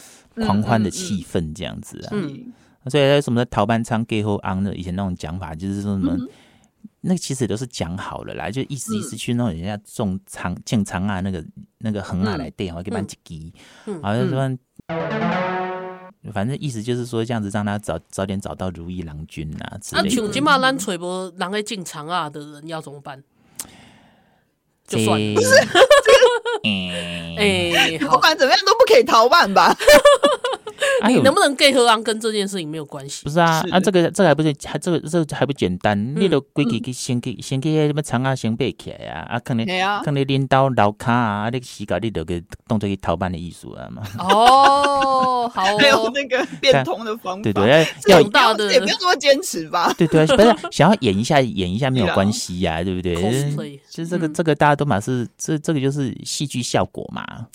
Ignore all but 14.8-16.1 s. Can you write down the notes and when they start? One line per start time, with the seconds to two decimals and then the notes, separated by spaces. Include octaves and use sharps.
14.89 E3
15.00 D3
15.10 A3
15.21 F3
15.31 F#3